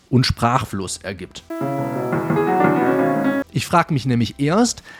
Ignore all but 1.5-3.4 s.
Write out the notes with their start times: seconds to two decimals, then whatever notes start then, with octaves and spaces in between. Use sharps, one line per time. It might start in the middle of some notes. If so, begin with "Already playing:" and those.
Already playing: E4
1.61 C#3
1.78 E1
1.96 B2
2.13 E2
2.30 E2
2.36 G#4
2.47 F#3 F#4
2.60 E2 D4
2.76 B3
2.82 B2 C#4
2.98 G#1 C#4
3.16 G#2
3.24 C#4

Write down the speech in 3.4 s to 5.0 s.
Ich frage mich nämlich erst,